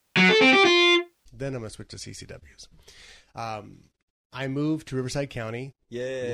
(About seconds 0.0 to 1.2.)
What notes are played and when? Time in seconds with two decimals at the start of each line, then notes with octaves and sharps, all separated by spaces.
0.17 F#3
0.29 A4
0.41 C4
0.53 G4
0.65 F4